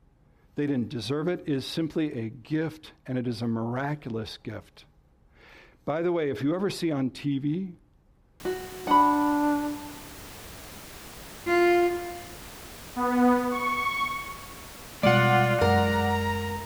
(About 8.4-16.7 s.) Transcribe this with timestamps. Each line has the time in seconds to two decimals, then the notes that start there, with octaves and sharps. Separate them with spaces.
8.45 F#4
8.87 D4 F#5 B5
11.47 F4
12.96 B3
13.51 C#6
15.03 B2 G3 G#3 F4 D5 F#5
15.61 F#2 G#3 A#4 A#5